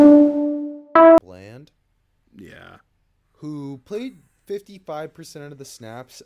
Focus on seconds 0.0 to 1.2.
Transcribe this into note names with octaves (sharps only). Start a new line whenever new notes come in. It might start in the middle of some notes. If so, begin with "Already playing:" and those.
Already playing: D4
E4